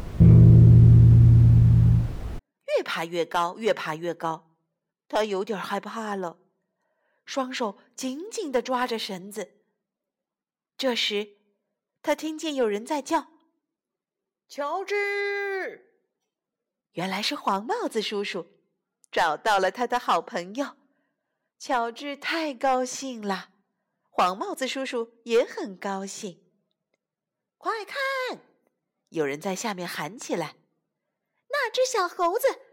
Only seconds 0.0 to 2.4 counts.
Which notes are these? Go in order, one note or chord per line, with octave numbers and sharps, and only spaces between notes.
A#1 E2 A#2 E3